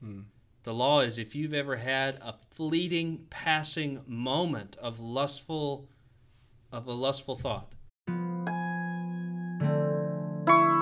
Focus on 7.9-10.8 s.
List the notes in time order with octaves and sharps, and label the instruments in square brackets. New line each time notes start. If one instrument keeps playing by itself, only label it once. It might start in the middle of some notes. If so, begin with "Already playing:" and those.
[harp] F3 B3
[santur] G#5
[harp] D3 A3 C4
[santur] E4 C#6